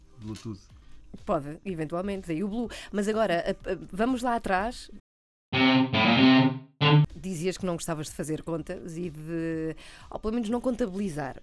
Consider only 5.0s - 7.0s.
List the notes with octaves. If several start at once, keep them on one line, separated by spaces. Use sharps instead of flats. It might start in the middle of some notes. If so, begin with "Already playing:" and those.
C3
A2
A#2
C3
D3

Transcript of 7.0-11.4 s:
Dizias que não gostavas de fazer contas e de, ou pelo menos não contabilizar.